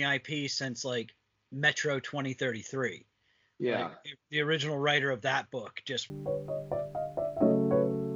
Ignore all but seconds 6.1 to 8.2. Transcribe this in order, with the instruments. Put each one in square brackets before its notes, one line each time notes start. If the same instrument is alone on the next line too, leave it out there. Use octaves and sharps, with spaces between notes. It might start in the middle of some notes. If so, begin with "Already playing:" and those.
Already playing: [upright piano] D3 G3
B4 C#5
C#5 D#5
D5 E5
D#5 F5
D5 E5
E5
C#3 F#3 A3 C#5 D#5
B4 C#5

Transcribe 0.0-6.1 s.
IP since like Metro 2033. Yeah. Like, the- the original writer of that book just